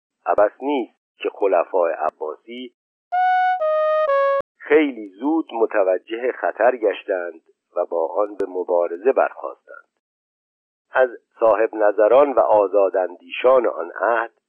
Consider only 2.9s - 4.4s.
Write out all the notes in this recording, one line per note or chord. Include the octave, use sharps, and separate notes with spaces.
F#5
D#5
C#5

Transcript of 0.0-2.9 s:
عبس نیست که خلفای عباسی